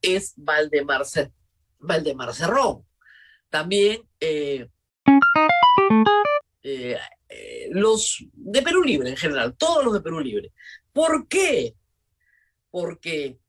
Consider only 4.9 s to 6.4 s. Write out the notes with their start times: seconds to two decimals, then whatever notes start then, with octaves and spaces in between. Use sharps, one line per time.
5.08 C#4
5.22 F6
5.36 D#4
5.49 F5
5.63 B5
5.78 G4
5.90 A3
6.06 G#4
6.25 D5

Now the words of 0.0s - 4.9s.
es Valdemar, Valdemar Cerrón. También eh,